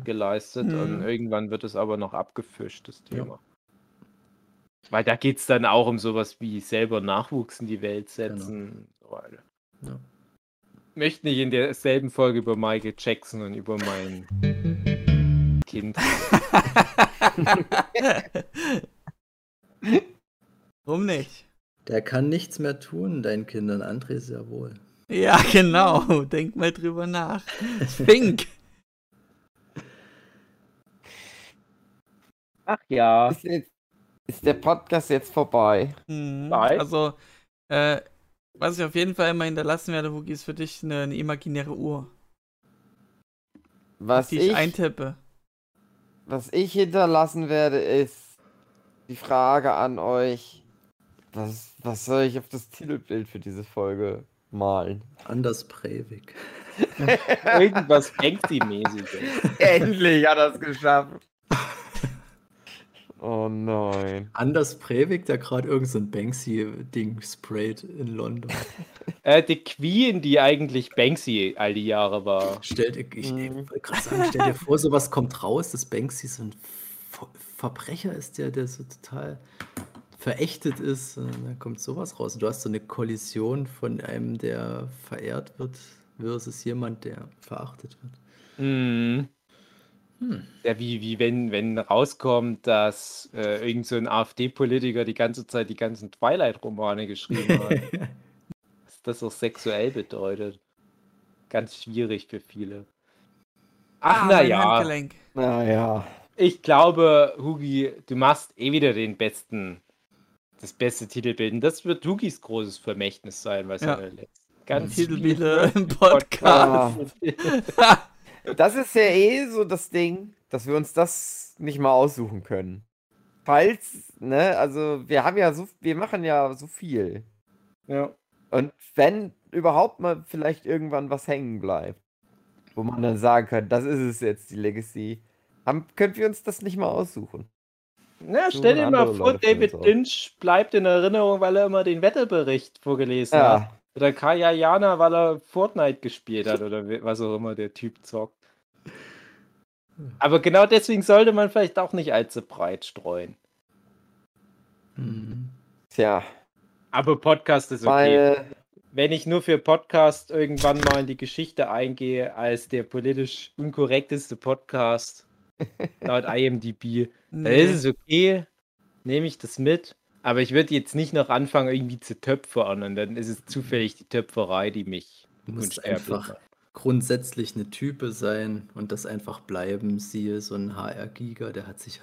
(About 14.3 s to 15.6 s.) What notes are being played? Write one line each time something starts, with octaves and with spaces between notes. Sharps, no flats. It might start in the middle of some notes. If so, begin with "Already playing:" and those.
Already playing: G2
D3 G3
E3
D3 G3
D2 D3 E3 A3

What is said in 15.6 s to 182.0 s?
Kind. Warum nicht? Der kann nichts mehr tun, deinen Kindern. André sehr wohl. Ja, genau. Denk mal drüber nach. Fink. Ach ja. Ist, jetzt, ist der Podcast jetzt vorbei? Mhm. Nein. Also, äh, was ich auf jeden Fall immer hinterlassen werde, Wookie, ist für dich eine, eine imaginäre Uhr, Was die ich, ich, eintippe. was ich hinterlassen werde, ist die Frage an euch: Was, was soll ich auf das Titelbild für diese Folge malen? Anders Breivik. Irgendwas Banksy-mäßiges. Endlich hat er es geschafft. Oh nein. Anders Breivik, der gerade irgend so ein Banksy-Ding sprayt in London. Äh, die Queen, die eigentlich Banksy all die Jahre war. Stell dir, ich, ich Mhm. wollte gerade sagen, stell dir vor, sowas kommt raus, dass Banksy so ein Ver Verbrecher ist, der, der so total verächtet ist. Und dann kommt sowas raus. Du hast so eine Kollision von einem, der verehrt wird, versus jemand, der verachtet wird. Mhm. Hm. Ja, wie, wie wenn, wenn rauskommt, dass äh, irgend so ein AfD-Politiker die ganze Zeit die ganzen Twilight-Romane geschrieben hat. Was das auch sexuell bedeutet. Ganz schwierig für viele. Ach, Ah, na mein ja. Handgelenk. Naja. Ich glaube, Hugi, du machst eh wieder den besten, das beste Titelbild. Und das wird Hugis großes Vermächtnis sein, was Ja. er letzt. Ganz Titelbilder im Podcast. Das ist ja eh so das Ding, dass wir uns das nicht mal aussuchen können. Falls, ne, also wir haben ja so, wir machen ja so viel. ja. Und wenn überhaupt mal vielleicht irgendwann was hängen bleibt, wo man dann sagen kann, das ist es jetzt, die Legacy, haben, können wir uns das nicht mal aussuchen. Na, stell dir mal vor, Leute David. Lynch bleibt in Erinnerung, weil er immer den Wetterbericht vorgelesen hat. Ja, Oder Kaya Jana, weil er Fortnite gespielt hat oder was auch immer der Typ zockt. Aber genau deswegen sollte man vielleicht auch nicht allzu breit streuen. Mhm. tja, Aber Podcast ist okay. meine, Wenn ich nur für Podcast irgendwann mal in die Geschichte eingehe als der politisch unkorrekteste Podcast laut IMDb, dann Nee. ist es okay, nehme ich das mit. Aber ich würde jetzt nicht noch anfangen, irgendwie zu töpfern und dann ist es zufällig die Töpferei, die mich Du musst einfach macht. grundsätzlich eine Type sein und das einfach bleiben. Siehe so ein HR-Giga, der hat sich